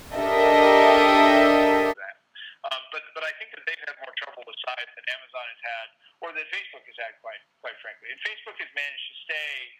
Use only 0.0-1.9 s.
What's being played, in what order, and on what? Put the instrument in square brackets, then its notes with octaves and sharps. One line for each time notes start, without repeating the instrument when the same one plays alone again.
[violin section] D4 G4 A4 A#4 D#5 E5